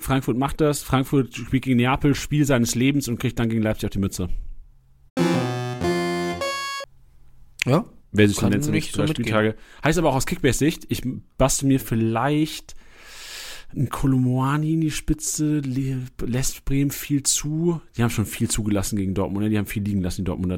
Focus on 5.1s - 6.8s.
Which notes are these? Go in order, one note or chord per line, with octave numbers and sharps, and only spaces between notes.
E3 F3 C4
B2
F2 F4
C#5 C#7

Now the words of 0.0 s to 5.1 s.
Frankfurt macht das. Frankfurt spielt gegen Neapel, Spiel seines Lebens und kriegt dann gegen Leipzig auf die Mütze.